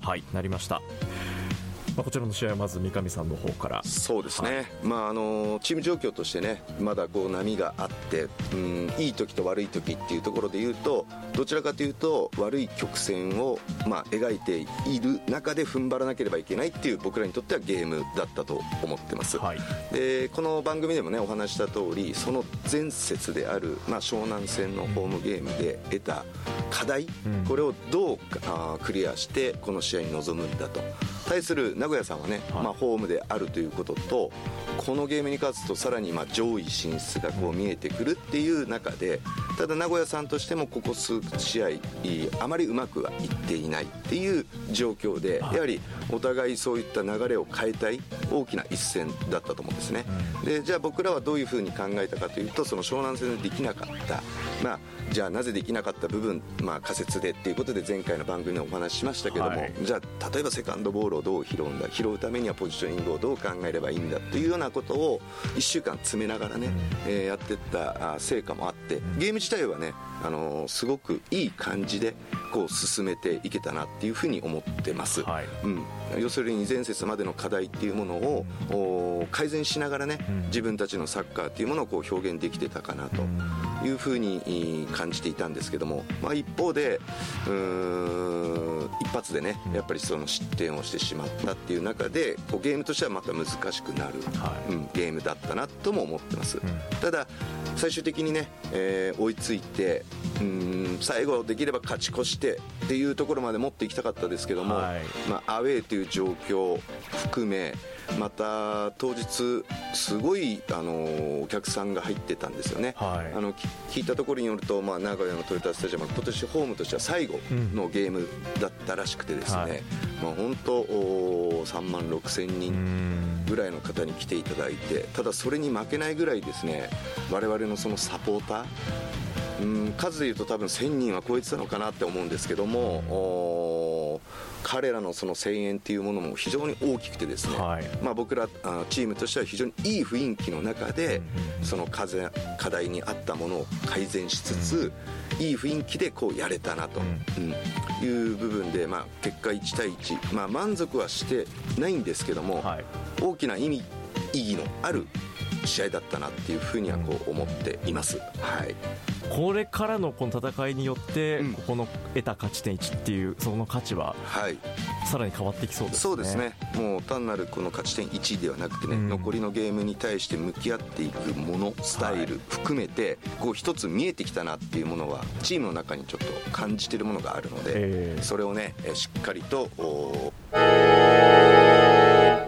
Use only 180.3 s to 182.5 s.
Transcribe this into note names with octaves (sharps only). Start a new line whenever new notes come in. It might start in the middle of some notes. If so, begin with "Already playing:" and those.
A#2 E3 G#4 A4 D#5 F#5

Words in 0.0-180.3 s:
はい、なりました、まあ、こちらの試合はまず三上さんの方から。そうですね、まあ、あのチーム状況としてねまだこう波があって、うん、いい時と悪い時っていうところで言うとどちらかというと悪い曲線を、まあ、描いている中で踏ん張らなければいけないっていう僕らにとってはゲームだったと思ってます、はい。でこの番組でもねお話しした通りその前節である、まあ、湘南戦のホームゲームで得た課題、うん。これをどうあークリアしてこの試合に臨むんだと対する名古屋さんはね、はい。まあ、ホームであるということとこのゲームに勝つとさらにまあ上位進出がこう見えてくるっていう中でただ名古屋さんとしてもここ数試合あまりうまくはいっていないっていう状況でやはい。はりお互いそういった流れを変えたい大きな一戦だったと思うんですね、でじゃあ僕らはどういうふうに考えたかというとその湘南戦でできなかった、まあ、じゃあなぜできなかった部分、まあ、仮説でっていうことで前回の番組でお話ししましたけども、はい。じゃあ例えばセカンドボールをどう拾うんだ拾うためにはポジショニングをどう考えればいいんだというようなことを 1週間詰めながらね、えーやっていったあ成果もあってゲーム自体はね、あのーすごくいい感じでこう進めていけたなっていうふうに思ってます、はい。うん、要するに前節までの課題っていうものを、お改善しながらね、うん。自分たちのサッカーっていうものをこう表現できてたかなというふうにい感じていたんですけども、まあ、一方でうーん一発でねやっぱりその失点をしてしまったっていう中でこうゲームとしてはまた難しくなる、はい。うん、ゲームだったなとも思ってます、ん。ただ最終的にね、えー追いついてうーん最後できれば勝ち越してっていうところまで持っていきたかったですけども、はい。まあ、アウェーという状況を含めまた当日すごい、あのお客さんが入ってたんですよね、はい。あのき聞いたところによると、まあ、名古屋のトヨタスタジアムは今年ホームとしては最後のゲームだったらしくてですね、はい。まあ、本当お3万6千う人んぐらいの方に来ていただいてただそれに負けないぐらいですね 我々のそのサポーター うん数でいうと多分1000人は超えてたのかなって思うんですけども、彼らのその声援っていうものも非常に大きくてですね、はい。まあ、僕らあチームとしては非常にいい雰囲気の中で、うんその課課題に合ったものを改善しつつ、いい雰囲気でこうやれたなと、うん。いう部分で、まあ、結果1対1、まあ、満足はして ないんですけども、はい、大きな意味意義のある試合だったなっていうふうにはこう思っています。はい。これからのこの戦いによって、ここの得た勝ち点1っていうその価値は、はい、さらに変わってきそうですね。そうですね。もう単なるこの勝ち点1ではなくてね、うん、残りのゲームに対して向き合っていくものスタイル含めて、はい、こう一つ見えてきたなっていうものはチームの中にちょっと感じてるものがあるので、えー、それをねしっかりと